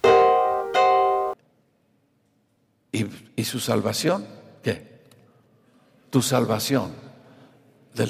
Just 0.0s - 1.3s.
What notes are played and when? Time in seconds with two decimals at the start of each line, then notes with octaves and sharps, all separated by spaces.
0.04 G4 A#4 C5 D#5 F#5
0.74 C5 D#5 F#5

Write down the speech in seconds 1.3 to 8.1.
¿Y, y su salvación? ¿Qué? Tu salvación del